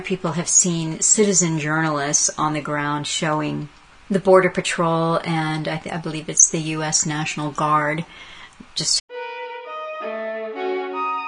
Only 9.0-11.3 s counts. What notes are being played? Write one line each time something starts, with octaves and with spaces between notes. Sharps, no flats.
A#4 B4
D#5
A3
C#4 F#4
A#5 D#6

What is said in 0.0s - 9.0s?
people have seen citizen journalists on the ground showing the Border Patrol and I, th- I believe it's the U.S. National Guard just